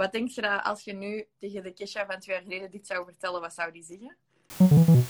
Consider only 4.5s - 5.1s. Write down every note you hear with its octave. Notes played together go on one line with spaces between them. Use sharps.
F#3
D3
E3
E3
B2